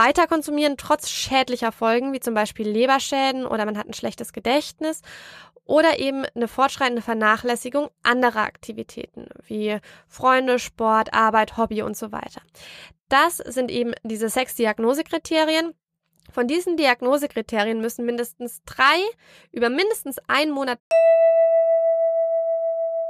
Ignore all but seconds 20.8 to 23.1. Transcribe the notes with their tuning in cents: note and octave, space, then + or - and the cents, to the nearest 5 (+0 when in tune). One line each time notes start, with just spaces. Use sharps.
E5 +5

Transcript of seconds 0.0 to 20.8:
weiter konsumieren, trotz schädlicher Folgen, wie zum Beispiel Leberschäden oder man hat ein schlechtes Gedächtnis oder eben eine fortschreitende Vernachlässigung anderer Aktivitäten wie Freunde, Sport, Arbeit, Hobby und so weiter. Das sind eben diese sechs Diagnosekriterien. Von diesen Diagnosekriterien müssen mindestens drei über mindestens einen Monat